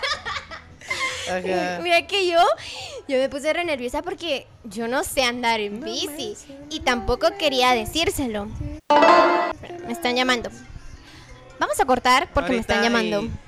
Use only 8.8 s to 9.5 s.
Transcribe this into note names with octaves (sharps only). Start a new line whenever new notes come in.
D4
B4
E5
F4